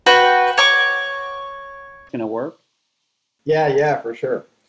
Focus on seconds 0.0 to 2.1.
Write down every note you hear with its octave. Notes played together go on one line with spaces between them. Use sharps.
F#4 B4 G5
C#5 C#6 D6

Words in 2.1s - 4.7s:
going to work? Yeah, yeah, for sure.